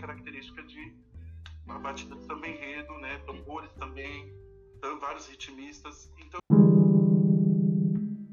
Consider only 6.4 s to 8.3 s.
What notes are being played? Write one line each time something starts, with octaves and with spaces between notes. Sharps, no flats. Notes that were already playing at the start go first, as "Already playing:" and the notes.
D3 E3 G3 G#3